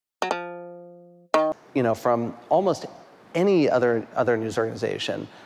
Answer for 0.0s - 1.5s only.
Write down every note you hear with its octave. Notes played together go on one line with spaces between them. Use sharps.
F#3
F3
D#3